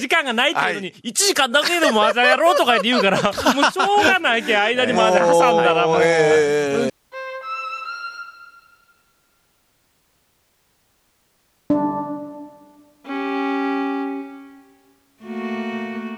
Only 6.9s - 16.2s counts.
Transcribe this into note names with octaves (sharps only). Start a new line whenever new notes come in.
C5
E6
F6
D4
C#4 G4
A3 A#3 F#4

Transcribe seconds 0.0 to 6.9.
時間がないっていうのに、1時間だけでも麻雀やろうとか言って言うから、 もう しょうがないけん、間に麻雀挟んだら、もう、ええ。